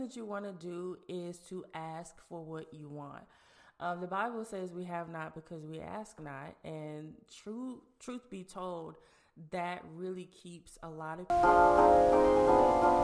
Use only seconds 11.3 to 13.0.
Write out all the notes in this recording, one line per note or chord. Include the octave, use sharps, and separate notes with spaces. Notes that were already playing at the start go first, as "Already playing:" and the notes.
Already playing: F4
F3 G#3 D4 C6
G#3 C4 D#4
G#3 C4 D#4 D6
C6
G#5
B3 D4 F4 F5
D5
C5
B3 D4 F4